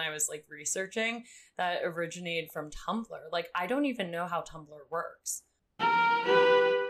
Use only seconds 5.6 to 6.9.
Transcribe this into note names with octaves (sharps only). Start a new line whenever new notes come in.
A#4
G4 B4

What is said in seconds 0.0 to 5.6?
I was like researching that originated from Tumblr. Like, I don't even know how Tumblr works.